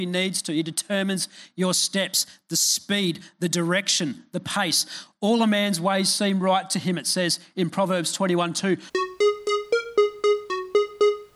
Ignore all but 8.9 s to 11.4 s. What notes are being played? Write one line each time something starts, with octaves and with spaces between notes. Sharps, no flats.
F#4
G#4
G#4
A#4
G#4
G#4
F#4
G#4
G#4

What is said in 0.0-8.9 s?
He needs to. He determines your steps, the speed, the direction, the pace. All a man's ways seem right to him, it says in Proverbs 21 2,